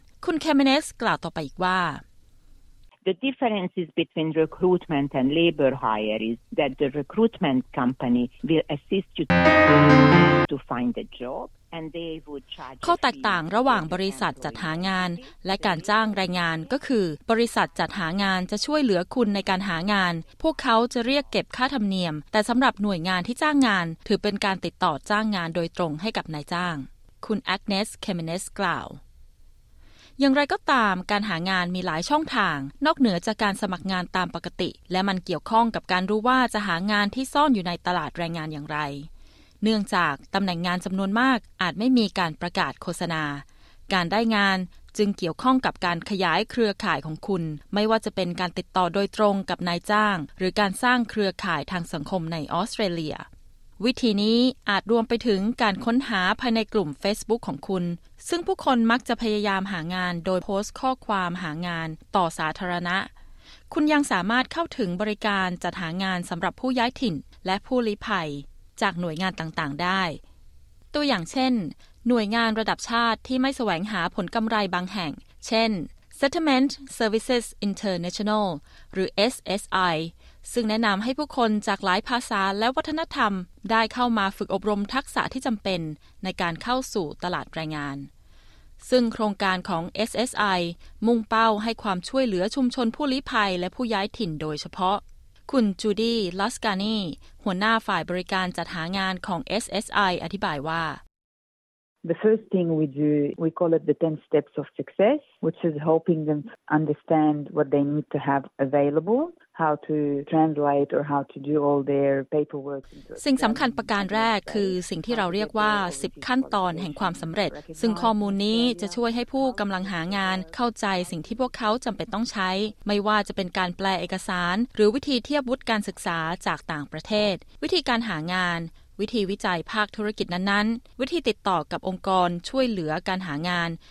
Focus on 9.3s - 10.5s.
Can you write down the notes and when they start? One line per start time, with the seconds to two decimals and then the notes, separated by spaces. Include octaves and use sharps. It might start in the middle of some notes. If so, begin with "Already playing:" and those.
Already playing: F2
9.45 D#4
9.67 D3
9.89 C4
10.12 F3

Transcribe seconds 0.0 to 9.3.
คุณแคมเมเนสกล่าวต่อไปอีกว่า The differences between recruitment and labor hire is that the recruitment company will assist you